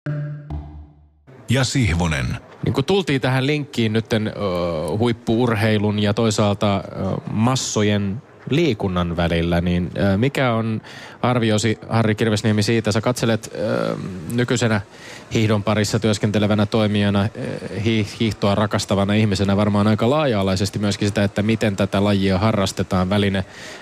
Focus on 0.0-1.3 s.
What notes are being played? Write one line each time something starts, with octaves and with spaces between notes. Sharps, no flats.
D3
D2